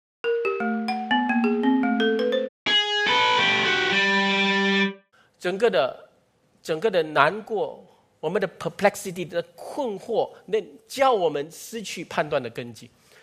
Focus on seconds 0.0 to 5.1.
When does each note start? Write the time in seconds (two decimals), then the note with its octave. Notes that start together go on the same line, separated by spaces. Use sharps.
0.24 A#4
0.45 G4
0.60 A3
0.88 F#5
1.11 B3
1.29 A#3
1.44 G#4
1.63 C4
1.83 A3
2.00 A4
2.19 B4
2.32 C5
2.67 G#4
3.07 A4 B4
3.38 A3 G4
3.65 F#4 G4
3.92 G3